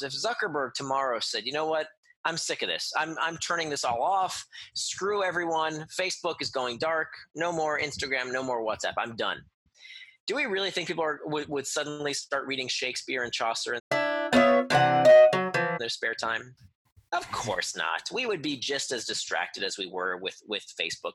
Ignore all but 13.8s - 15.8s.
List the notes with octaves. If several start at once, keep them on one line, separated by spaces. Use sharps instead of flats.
D4 E4 E5
B3 F4 C#5 E5
C3 E3 D4 F#5
F#4 D#5
F#3
E3 F3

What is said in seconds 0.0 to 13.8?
If Zuckerberg tomorrow said, you know what, I'm sick of this. I'm, I'm turning this all off. Screw everyone. Facebook is going dark. No more Instagram, no more WhatsApp. I'm done. Do we really think people are, would, would suddenly start reading Shakespeare and Chaucer in